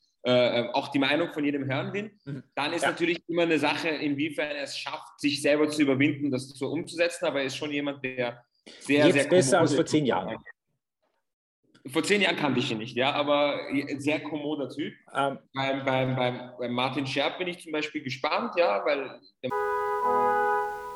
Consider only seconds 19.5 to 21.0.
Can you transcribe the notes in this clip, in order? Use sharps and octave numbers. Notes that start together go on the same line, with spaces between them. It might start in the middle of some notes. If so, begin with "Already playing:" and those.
Already playing: G#4 B4
B2 G#3 B3 G#4 B4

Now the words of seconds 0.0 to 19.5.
äh, auch die Meinung von jedem hören will, Mhm. dann ist Ja. natürlich immer eine Sache, inwiefern er es schafft, sich selber zu überwinden, das so umzusetzen. Aber er ist schon jemand, der sehr, Jetzt sehr besser als vor zehn Jahren. Vor zehn Jahren kannte ich ihn nicht, ja, aber sehr kommoder Typ. Ähm, Beim, beim, beim, beim Martin Scherb bin ich zum Beispiel gespannt, ja, weil der